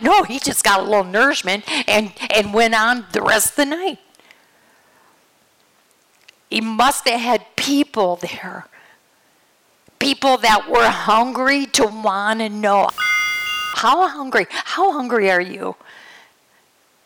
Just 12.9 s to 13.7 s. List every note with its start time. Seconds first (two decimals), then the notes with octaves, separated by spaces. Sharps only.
12.98 D#6 F#6 C7
13.46 F7